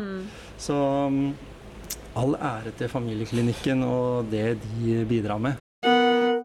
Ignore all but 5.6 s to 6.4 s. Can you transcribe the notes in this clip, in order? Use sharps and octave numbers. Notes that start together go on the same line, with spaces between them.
B3 A#4 F#5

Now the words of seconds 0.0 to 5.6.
Mm. Så um, all ære til familieklinikken og det de bidrar med.